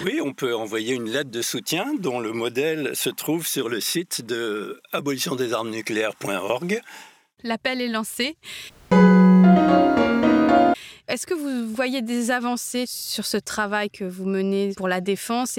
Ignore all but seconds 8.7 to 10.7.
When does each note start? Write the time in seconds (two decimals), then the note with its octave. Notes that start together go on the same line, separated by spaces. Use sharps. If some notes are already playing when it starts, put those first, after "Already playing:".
8.91 F#3 G#4 B4
9.44 F4
9.56 D#4
9.68 C#4 F4
9.97 A#3 C#4
10.23 B3 D#4
10.49 C#4 F4